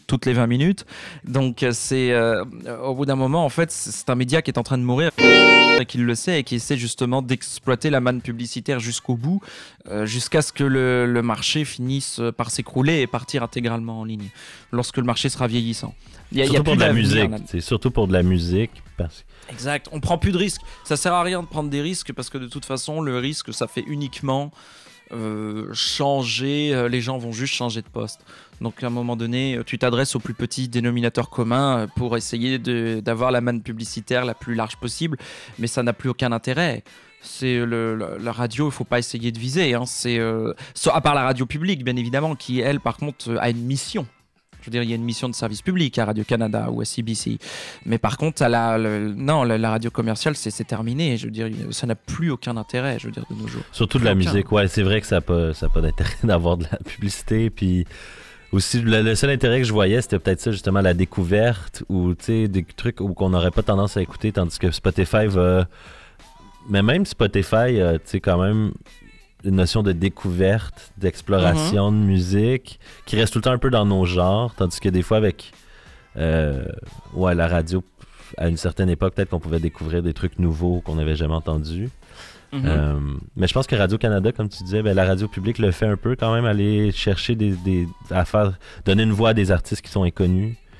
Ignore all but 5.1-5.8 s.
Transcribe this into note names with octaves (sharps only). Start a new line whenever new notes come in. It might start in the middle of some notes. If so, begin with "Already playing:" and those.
D3 F#3 B3 D4 G4 A#4